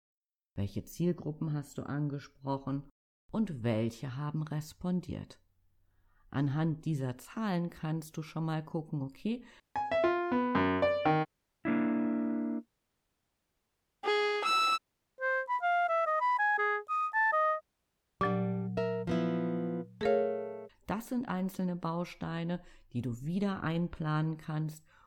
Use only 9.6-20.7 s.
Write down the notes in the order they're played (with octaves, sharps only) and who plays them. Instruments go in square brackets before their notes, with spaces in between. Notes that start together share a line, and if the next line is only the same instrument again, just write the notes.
[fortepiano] G#5
E5
F4
B3
F#2
D5
D#3
[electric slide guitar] A#3 D4 E4
[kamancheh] G#4
E6
[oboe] C5
B5
F5
E5
D#5
B5
G#5
G#4
D#6
A5
D#5
[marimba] A#2 F#3 [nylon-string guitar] G3 D4
[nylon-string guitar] A#4 E5
F3 B3 E4
[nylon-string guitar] A3 F5 [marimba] G#4 A#4 C#5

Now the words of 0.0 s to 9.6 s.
Welche Zielgruppen hast du angesprochen und welche haben respondiert? Anhand dieser Zahlen kannst du schon mal gucken, okay,